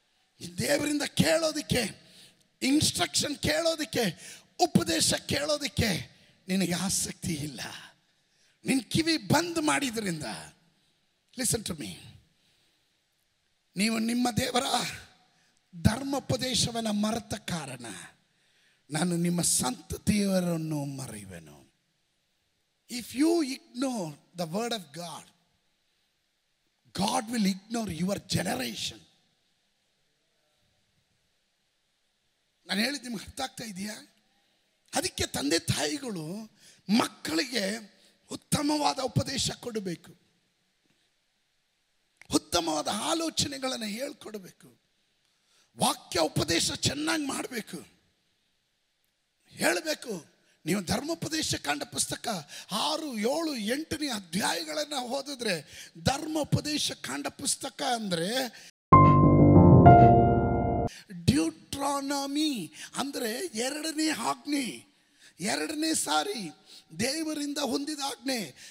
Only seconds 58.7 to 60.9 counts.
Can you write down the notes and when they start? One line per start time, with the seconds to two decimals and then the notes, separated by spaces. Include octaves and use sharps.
58.92 G1 C6
59.07 G1
59.23 G1
59.39 G1
59.55 F2
59.71 C3
59.86 C2 F5
60.01 A#2